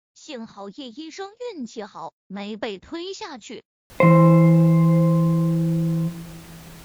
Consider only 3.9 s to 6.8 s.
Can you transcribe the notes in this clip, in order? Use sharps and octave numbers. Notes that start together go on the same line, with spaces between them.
E3 C5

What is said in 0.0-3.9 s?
幸好叶医生运气好，没被推下去。